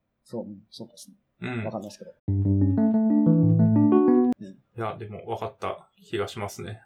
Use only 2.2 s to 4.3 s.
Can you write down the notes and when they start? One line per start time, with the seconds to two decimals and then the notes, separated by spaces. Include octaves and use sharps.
2.28 G2
2.45 G2
2.61 C#4
2.78 A3
2.94 A3
3.10 D4
3.26 E3
3.43 A2
3.59 A3
3.76 D4
3.92 F#4
4.08 B3